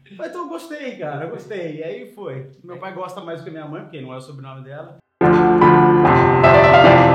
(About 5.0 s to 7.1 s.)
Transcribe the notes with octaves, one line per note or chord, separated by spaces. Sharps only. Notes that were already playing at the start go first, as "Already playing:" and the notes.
D2 D3 F3
D2 D3 F3 B5
G1 F2 C3
G1 F2 C3 E5
D5
E5
F5
F1 F2 C3 E3 D5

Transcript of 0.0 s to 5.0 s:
Falei, então eu gostei, cara, eu gostei. E aí foi. Meu pai gosta mais do que minha mãe, porque não é o sobrenome dela.